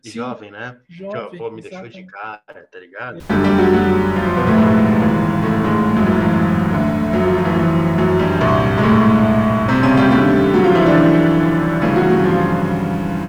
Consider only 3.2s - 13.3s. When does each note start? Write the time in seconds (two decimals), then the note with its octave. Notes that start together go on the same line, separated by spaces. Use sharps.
3.30 F#2 D3 G3 G4
3.44 G3 G4
3.59 F#3 F#4
3.73 F#3 F#4
4.15 F3 F4
4.26 F3 F4
4.37 B2 B3
4.47 A2 A3
4.58 G#2 G#3
5.00 D#2 C#3 E3
5.43 A2 A3
5.64 G#2 G#3
5.96 F#2 F#3
6.07 E3
6.18 F3
6.70 D2 D3
7.13 F#2 F#3
7.24 F3
7.34 F3
7.45 E3
7.56 F3
7.98 F#2 F#3
8.19 G2 G3
8.41 C2 A#2
8.78 G#3
8.83 A2 A3
9.68 C3 C4
9.83 C#3 C#4
9.97 G3 G4
10.11 D#2 D3 G3 G4
10.54 F#3 F#4
10.64 F3 F4
10.75 E3 E4
10.86 D3 D4
11.81 G2 C#3 E3 C#4
11.96 F#3 F#4
12.10 F#3 F#4
12.24 F3 F4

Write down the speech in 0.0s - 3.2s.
E Sim. jovem, né? Que, ó, Jovem, pô, me deixou de exatamente. cara, tá ligado?